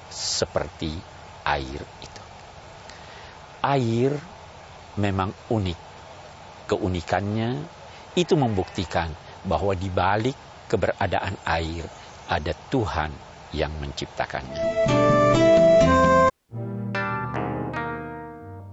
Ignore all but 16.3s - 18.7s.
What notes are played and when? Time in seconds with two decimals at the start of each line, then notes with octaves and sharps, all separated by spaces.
16.52 A#2 E3 G3
16.95 D#2 B2 G3 D4 A5
17.34 C2 G#2
17.74 A#3 D#4
18.36 G2